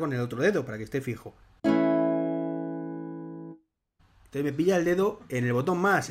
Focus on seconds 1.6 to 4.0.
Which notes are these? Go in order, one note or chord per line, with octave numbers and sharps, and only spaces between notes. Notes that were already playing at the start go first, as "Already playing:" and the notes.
E3 A3 C#4 E4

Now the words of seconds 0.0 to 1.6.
con el otro dedo para que esté fijo.